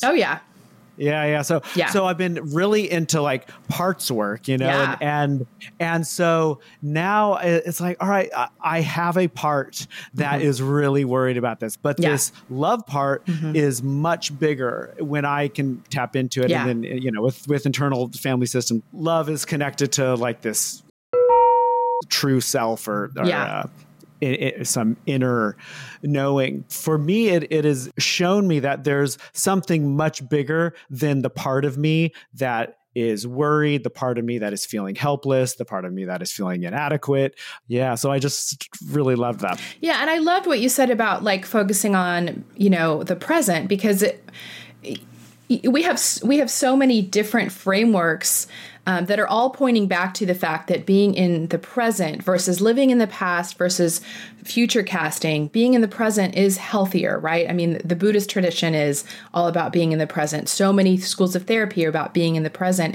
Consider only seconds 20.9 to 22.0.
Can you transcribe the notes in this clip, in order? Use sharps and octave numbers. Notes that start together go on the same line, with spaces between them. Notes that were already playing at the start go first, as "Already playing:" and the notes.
B4
A#5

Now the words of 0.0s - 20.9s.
Oh yeah. Yeah, yeah. So yeah. so I've been really into like parts work, you know, yeah. and, and and so now it's like, all right, I have a part that mm-hmm. is really worried about this, but yeah. this love part mm-hmm. is much bigger when I can tap into it. And then you know, with with internal family system, love is connected to like this